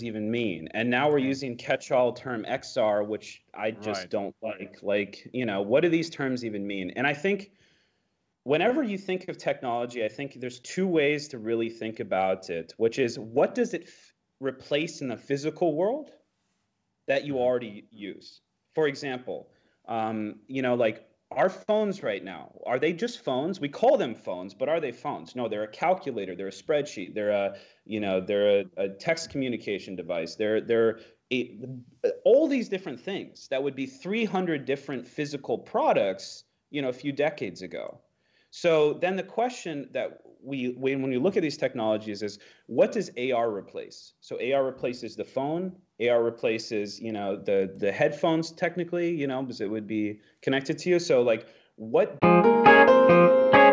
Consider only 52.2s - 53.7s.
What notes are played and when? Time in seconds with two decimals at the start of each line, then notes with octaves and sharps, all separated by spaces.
52.22 F3 G#3 G#4
52.44 A#3 A#4
52.66 G#3 A#3 C#4 G#4 A#4 C#5
52.78 A#4
52.88 C4 C5
53.09 F3 C4 C5
53.53 G#3 C#4 G#4 C#5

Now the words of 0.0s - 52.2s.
even mean? And now we're using catch-all term xr which i just Right. don't like. Like you know what do these terms even mean? And i think whenever you think of technology i think there's two ways to really think about it which is what does it f- replace in the physical world that you already use? For example um, you know like our phones right now are they just phones? We call them phones but are they phones? No they're a calculator they're a spreadsheet they're a you know they're a, a text communication device they're they're a, all these different things that would be 300 different physical products you know a few decades ago so then the question that we when, when we look at these technologies is what does AR replace? So AR replaces the phone, AR replaces, you know, the the headphones technically, you know, because it would be connected to you. So like what